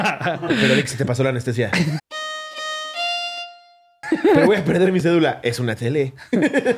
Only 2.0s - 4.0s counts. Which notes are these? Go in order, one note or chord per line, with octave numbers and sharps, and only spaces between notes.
D#5
D#5
F5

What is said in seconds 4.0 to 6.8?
Pero voy a perder mi cédula. Es una tele.